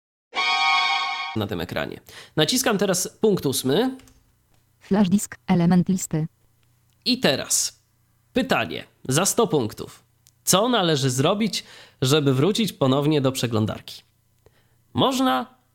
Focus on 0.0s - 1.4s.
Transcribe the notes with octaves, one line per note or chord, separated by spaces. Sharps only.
F#5 G5 A#5 C#6 D#6